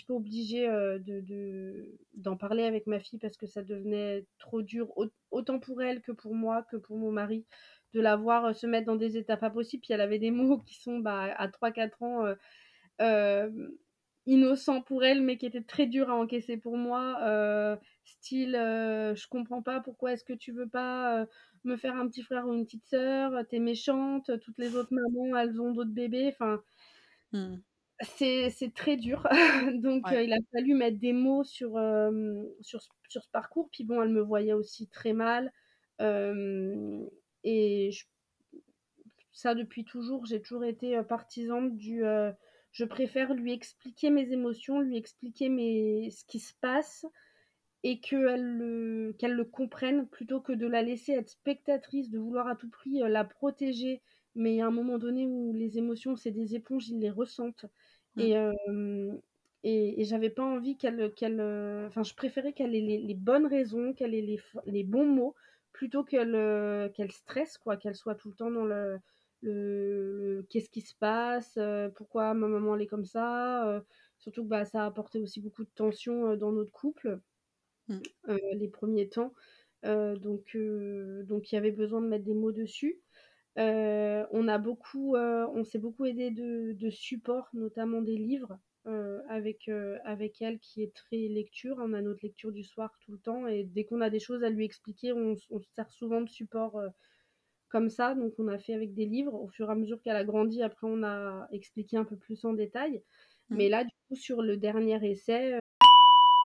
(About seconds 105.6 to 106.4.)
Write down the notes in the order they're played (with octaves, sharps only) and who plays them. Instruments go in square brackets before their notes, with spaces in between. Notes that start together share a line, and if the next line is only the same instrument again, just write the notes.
[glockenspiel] B5 F#7